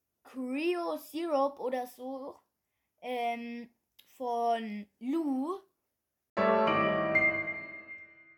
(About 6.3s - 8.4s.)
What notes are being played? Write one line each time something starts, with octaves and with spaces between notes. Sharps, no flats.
G3 A3 C#5 D5 E5
G#1 E4 D#5 D6 D7 F#7
C7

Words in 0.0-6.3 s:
Creo Syrup oder so ähm, von Lou